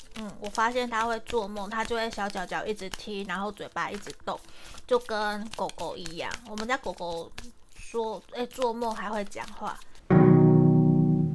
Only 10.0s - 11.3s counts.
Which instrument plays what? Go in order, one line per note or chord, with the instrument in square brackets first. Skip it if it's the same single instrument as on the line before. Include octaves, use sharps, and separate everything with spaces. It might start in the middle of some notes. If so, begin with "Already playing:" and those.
[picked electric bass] E1 B2 D#3 F#3